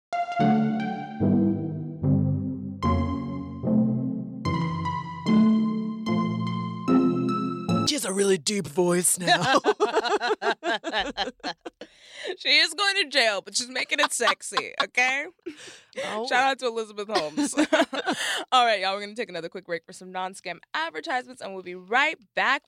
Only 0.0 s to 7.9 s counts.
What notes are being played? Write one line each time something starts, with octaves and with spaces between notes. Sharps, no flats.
F5
F5
D3 F#3 A3 D4 F#5
G5
G#2 D#3 G3 B3 E4
G2 D3 G3 C4
F2 C#3 F#3 A#3 C#4 C6
C3 D#3 F#3 A3 C4
F#2 C#3 E3 C6
B5
C6
B5
D#3 F#3 A3 C6
A#2 F3 A3 C6
C6
C3 F3 G#3 C4 F4 E6
E6
A2 F3 A#3 C#4 E6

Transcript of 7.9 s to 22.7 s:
She has a really deep voice now. She is going to jail, but she's making it sexy. Okay. Oh. Shout out to Elizabeth Holmes. All right, y'all. We're gonna take another quick break for some non-scam advertisements, and we'll be right back